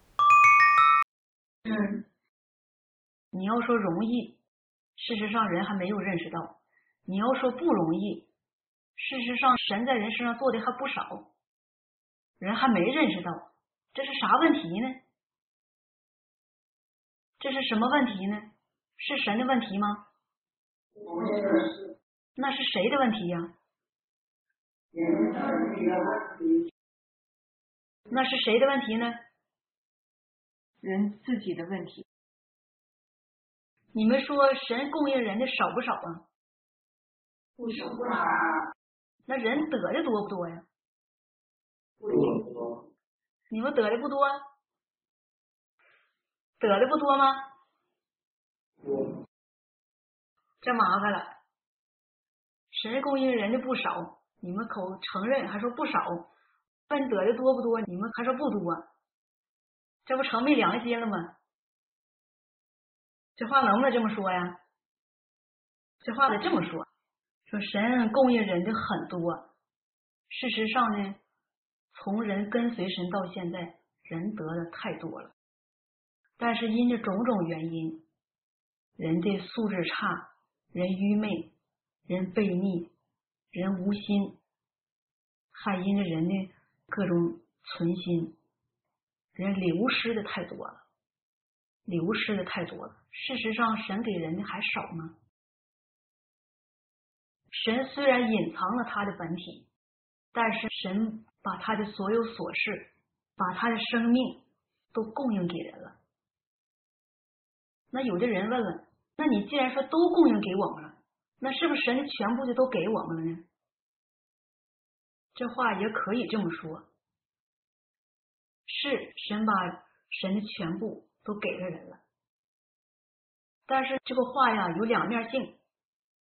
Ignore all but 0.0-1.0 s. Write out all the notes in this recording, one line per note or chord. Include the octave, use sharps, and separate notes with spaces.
D6
D#7
C#7
A#6
E6